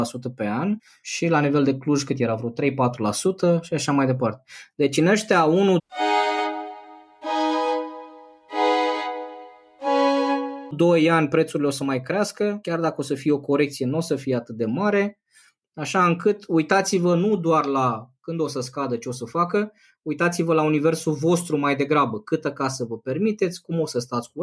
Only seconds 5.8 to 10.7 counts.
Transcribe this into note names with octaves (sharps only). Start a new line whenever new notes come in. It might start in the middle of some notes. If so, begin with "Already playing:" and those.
D#4 G#4 D#5 F#5
D#4 B4 G#5
D#4 G#4 B4 F#5
C#4 B4 G#5